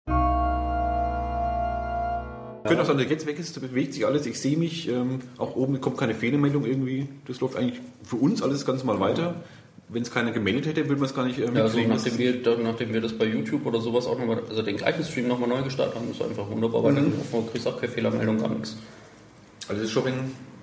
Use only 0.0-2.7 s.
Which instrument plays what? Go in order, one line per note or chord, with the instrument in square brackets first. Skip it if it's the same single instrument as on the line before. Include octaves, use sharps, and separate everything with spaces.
[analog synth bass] C2 [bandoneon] B2 E3 A3 [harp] D#4 C#6 [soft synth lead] F5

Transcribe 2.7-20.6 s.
können auch sagen, der jetzt weg ist, da bewegt sich alles, ich sehe mich, ähm, auch oben kommt keine Fehlermeldung irgendwie. Das läuft eigentlich für uns alles ganz normal weiter. Wenn es keiner gemeldet hätte, würde man es gar nicht ähm, Ja, also nachdem wir, dann, nachdem wir das bei YouTube oder sowas auch nochmal, also den gleichen Stream nochmal neu gestartet haben, ist einfach wunderbar Mhm. weitergelaufen. Du kriegst auch keine Fehlermeldung, gar nichts. Also das ist schon, wenn,